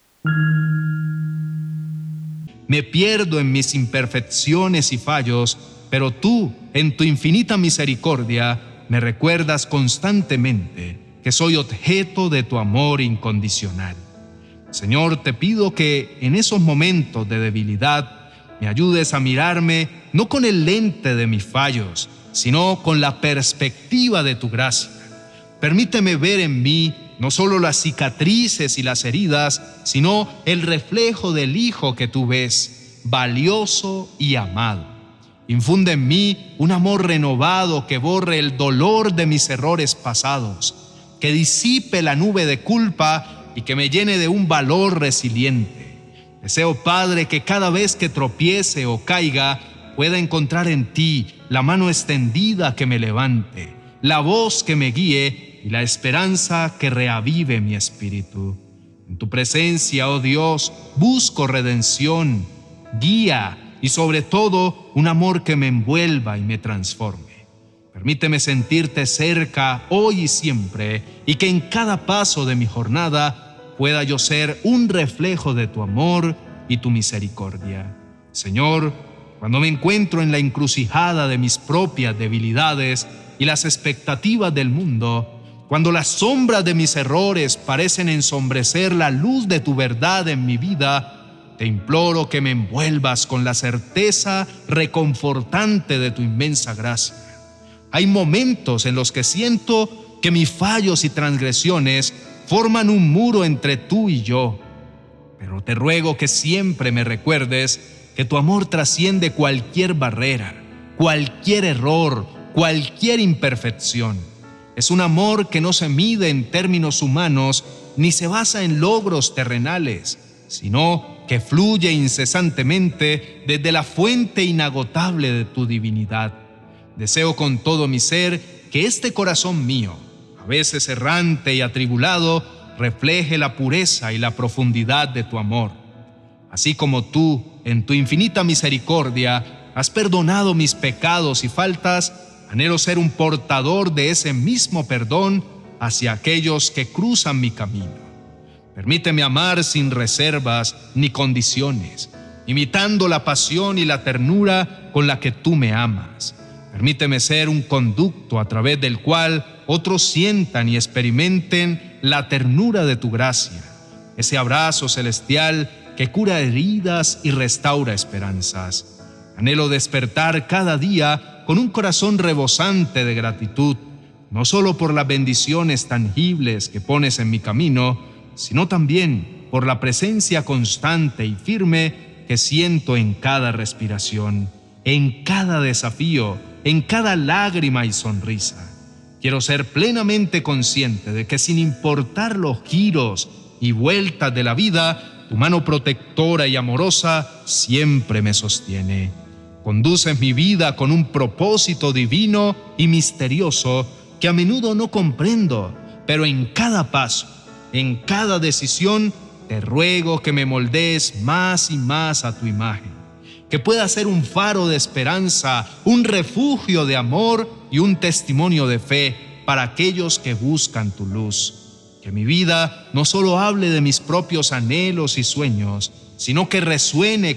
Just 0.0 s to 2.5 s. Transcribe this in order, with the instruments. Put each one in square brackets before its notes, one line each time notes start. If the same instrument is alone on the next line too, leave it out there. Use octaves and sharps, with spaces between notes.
[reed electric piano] D#3 F6 G#6